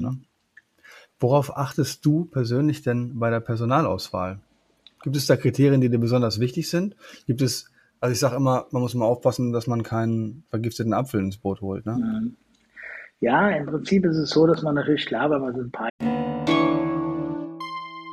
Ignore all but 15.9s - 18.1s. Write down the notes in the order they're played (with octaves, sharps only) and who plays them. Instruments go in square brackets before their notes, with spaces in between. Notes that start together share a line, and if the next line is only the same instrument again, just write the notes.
[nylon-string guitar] D#2 D3 B3
[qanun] E3 C#5 C#6 [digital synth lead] D4
[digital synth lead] C6